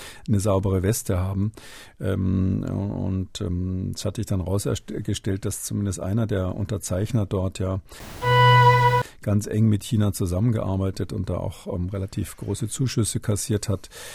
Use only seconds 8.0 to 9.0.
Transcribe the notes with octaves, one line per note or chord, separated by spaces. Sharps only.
B2 B4